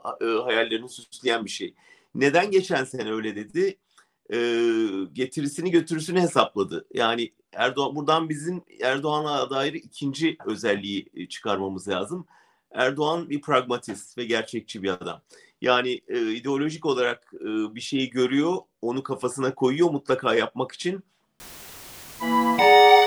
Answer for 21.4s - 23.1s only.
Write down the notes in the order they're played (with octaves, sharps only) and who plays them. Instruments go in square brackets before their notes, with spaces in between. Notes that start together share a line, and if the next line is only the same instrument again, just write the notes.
[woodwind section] E3 A#3 B5
[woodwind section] G#4 D5 A#5 [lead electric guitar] F#5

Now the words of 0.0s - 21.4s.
e, hayallerini süsleyen bir şey. Neden geçen sene öyle dedi? E, getirisini götürüsünü hesapladı. Yani Erdoğan buradan bizim Erdoğan'a dair ikinci özelliği e, çıkarmamız lazım. Erdoğan bir pragmatist ve gerçekçi bir adam. Yani e, ideolojik olarak e, bir şeyi görüyor, onu kafasına koyuyor mutlaka yapmak için